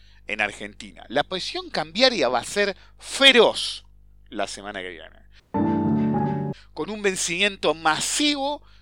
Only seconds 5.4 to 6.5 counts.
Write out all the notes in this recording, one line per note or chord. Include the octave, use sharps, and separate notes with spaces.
G2 E3 A3 D4 A5
D3 F#3 A3
F#2 D3 G3 G#5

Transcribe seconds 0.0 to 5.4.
en Argentina. La posición cambiaria va a ser feroz la semana que viene,